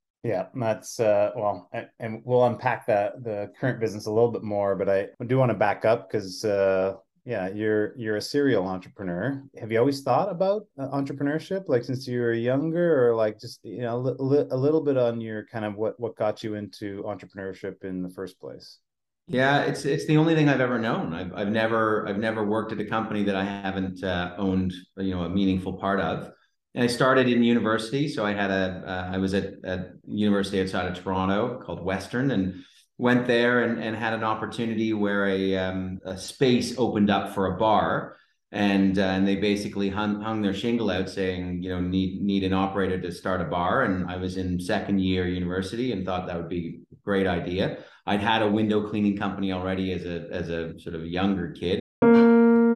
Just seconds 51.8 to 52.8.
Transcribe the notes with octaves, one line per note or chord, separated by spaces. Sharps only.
A#3